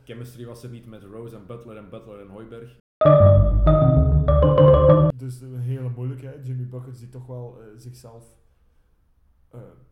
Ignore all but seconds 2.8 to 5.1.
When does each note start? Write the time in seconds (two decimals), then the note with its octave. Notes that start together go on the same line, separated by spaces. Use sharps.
3.01 D#5
3.05 D3 D5
3.20 G2
3.36 G#1
3.51 G#1
3.66 D#3 D#5
3.82 C3
3.97 D2
4.12 D2
4.28 D2 D5
4.43 D3 C5
4.58 D3 C5
4.68 C5
4.73 D2 D5
4.89 D#3 D5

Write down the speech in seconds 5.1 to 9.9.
Dus een hele moeilijkheid. Jimmy Buckets die toch wel eh, zichzelf eh,